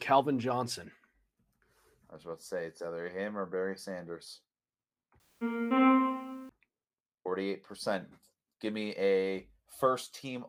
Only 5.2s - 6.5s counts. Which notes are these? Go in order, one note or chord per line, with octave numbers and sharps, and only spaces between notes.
A#3
C4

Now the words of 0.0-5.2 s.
Calvin Johnson. I was about to say it's either him or Barry Sanders.